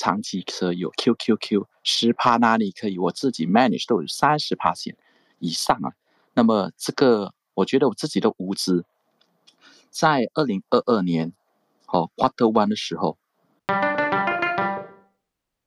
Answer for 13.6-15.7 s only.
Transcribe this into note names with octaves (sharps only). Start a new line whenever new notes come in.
G3
D4
D4
G3
F4
F4
G3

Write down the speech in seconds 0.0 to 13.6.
长期持有 QQQ 十趴，哪里可以？我自己 manage 都有三十趴线 以上啊。那么这个，我觉得我自己的无知，在二零二二年，哦，Quarter One 的时候，